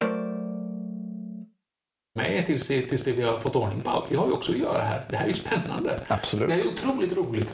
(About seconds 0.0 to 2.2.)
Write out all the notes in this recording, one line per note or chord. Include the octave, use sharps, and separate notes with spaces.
F#3 A3 A#4 C5 D5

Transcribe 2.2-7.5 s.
med tills, tills vi har fått ordning på allt. Vi har ju också att göra här. Det här är ju spännande. Absolut. Det här är otroligt roligt.